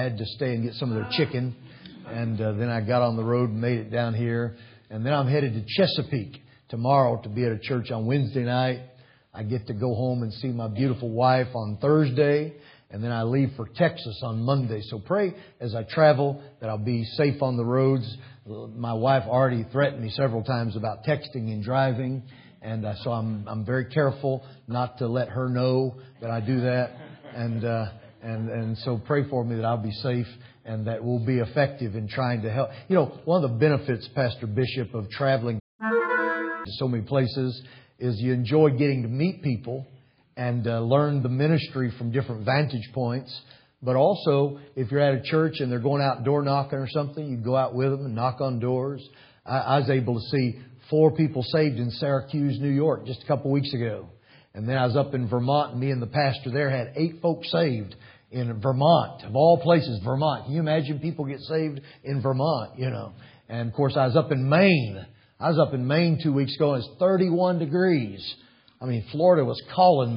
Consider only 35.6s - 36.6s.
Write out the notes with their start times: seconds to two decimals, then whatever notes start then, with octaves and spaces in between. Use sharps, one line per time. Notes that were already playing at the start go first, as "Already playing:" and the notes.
35.82 A3
35.91 A#4
35.99 F4
36.08 B4
36.17 E4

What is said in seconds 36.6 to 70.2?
to so many places is you enjoy getting to meet people and uh, learn the ministry from different vantage points. But also, if you're at a church and they're going out door knocking or something, you go out with them and knock on doors. I, I was able to see four people saved in Syracuse, New York, just a couple weeks ago. And then I was up in Vermont, and me and the pastor there had eight folks saved in Vermont, of all places, Vermont. Can you imagine people get saved in Vermont, you know? And of course, I was up in Maine. I was up in Maine two weeks ago, and it's 31 degrees. I mean, Florida was calling